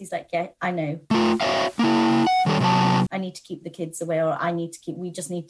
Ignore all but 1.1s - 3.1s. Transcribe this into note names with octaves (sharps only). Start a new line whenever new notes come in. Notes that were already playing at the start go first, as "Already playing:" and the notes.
A3 F4
F#4 C5 C#5 E5 F5
A#3 E4
F#5
D#3 G3 A4 C#5
C3 F#3 A5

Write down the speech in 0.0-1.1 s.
He's like, Yeah, I know.